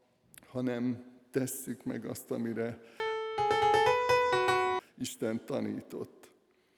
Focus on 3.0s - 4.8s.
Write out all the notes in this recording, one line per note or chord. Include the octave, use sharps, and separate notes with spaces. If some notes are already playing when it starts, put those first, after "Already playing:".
Already playing: A4
G#4
A4
G#4
A4
B4
B4
F#4
F#4